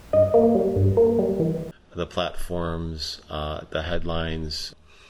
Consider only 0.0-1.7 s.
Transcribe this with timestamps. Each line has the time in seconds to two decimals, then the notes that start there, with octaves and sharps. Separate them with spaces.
0.13 G2 D#5
0.34 A#3
0.55 G3
0.76 G2
0.97 A#3
1.19 G3
1.40 E3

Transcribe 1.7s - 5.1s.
the platforms, uh, the headlines,